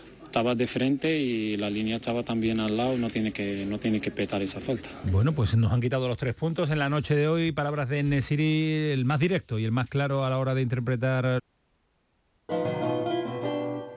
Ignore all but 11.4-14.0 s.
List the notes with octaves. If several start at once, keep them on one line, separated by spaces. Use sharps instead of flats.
F3 D#4 B4
C3 D#3 F#3
B2 D#4 F4
E4 F4
B2 C4
B2 D4 G4